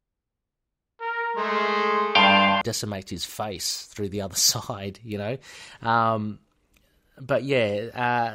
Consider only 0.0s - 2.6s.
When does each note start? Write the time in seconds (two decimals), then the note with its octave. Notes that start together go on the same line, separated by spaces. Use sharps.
1.01 A#4
1.37 G#3 A3 C6
2.15 G2 F5 G5 A5 C6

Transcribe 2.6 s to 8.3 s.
decimates his face through the other side. You know, um, but yeah,